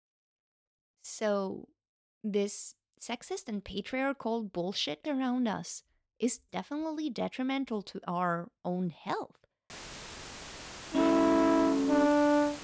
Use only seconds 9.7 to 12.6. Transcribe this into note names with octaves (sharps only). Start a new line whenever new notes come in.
C#4 E4 F#4 A4
D4